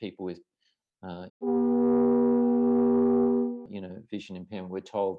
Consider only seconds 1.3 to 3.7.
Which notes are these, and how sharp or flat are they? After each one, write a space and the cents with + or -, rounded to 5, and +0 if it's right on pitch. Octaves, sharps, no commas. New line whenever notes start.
B3 -40 G4 +5